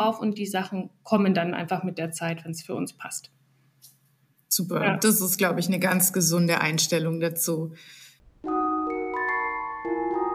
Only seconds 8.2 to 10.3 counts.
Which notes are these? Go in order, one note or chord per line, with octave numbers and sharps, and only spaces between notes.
D#4 F#4 F#5 D#6
A#4 C#7
B5 C6 A6
A5 C#6 C7
E4 F4 A#4 G#5
F#4 G5 A#5 D#6